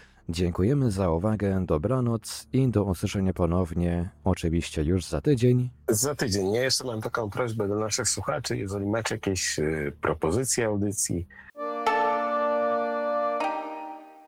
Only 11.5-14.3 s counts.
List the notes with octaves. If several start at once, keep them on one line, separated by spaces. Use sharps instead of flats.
A#3 D4 D5
A4 A5
D#4 G4